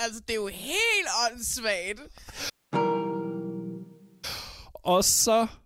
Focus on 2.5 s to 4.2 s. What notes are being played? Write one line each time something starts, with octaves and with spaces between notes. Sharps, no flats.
B1 E3 G3 A#4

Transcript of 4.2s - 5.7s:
Og så